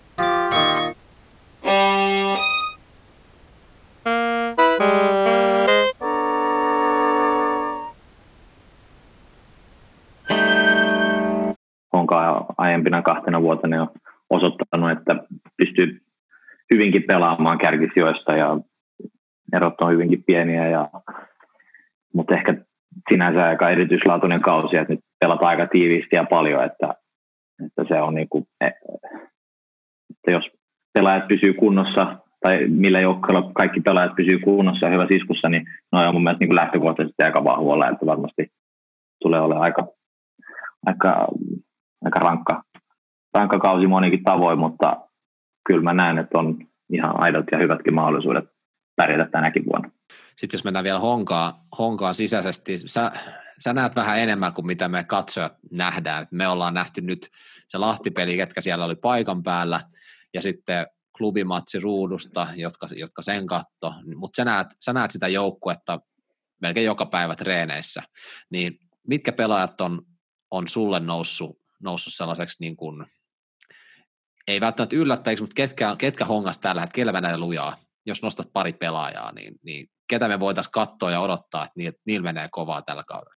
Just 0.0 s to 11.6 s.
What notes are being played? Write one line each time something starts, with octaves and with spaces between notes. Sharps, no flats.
F3 F4 G4 D6
A#2 D#3 C#6
G3
D#6
A#3
E4 B4
G3 G#3
A#3
G#3 C5
B3 D4 A4 C#5 D5 A#5
G3 A3 D#4 G6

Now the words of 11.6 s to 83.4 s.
onkaan aiempina kahtena vuotena on osoittanut, että pystyy hyvinkin pelaamaan kärkisijoista ja erot on hyvinkin pieniä, ja, mutta ehkä sinänsä aika erityislaatuinen kausi, että nyt pelataan aika tiiviisti ja paljon, että, että se on niin kuin, että jos pelaajat pysyy kunnossa tai millä joukkueella kaikki pelaajat pysyy kunnossa ja hyvässä iskussa, niin ne on mun mielestä niin kuin lähtökohtaisesti aika vahvoilla, että varmasti tulee olemaan aika, aika, aika rankka, rankka kausi monikin tavoin, mutta kyllä mä näen, että on ihan aidot ja hyvätkin mahdollisuudet pärjätä tänäkin vuonna. Sitten jos mennään vielä honkaa, honkaa sisäisesti, sä, sä näet vähän enemmän kuin mitä me katsojat nähdään. Me ollaan nähty nyt se Lahtipeli, ketkä siellä oli paikan päällä, ja sitten klubimatsi ruudusta, jotka, jotka sen katto, mutta sä näet, sä näet sitä joukkuetta melkein joka päivä treeneissä, niin mitkä pelaajat on, on sulle noussut, noussut sellaiseksi niin kuin ei välttämättä yllättäjiksi, mutta ketkä, ketkä hongas tällä hetkellä menee lujaa? Jos nostat pari pelaajaa, niin, niin ketä me voitaisiin katsoa ja odottaa, että niillä, niillä menee kovaa tällä kaudella?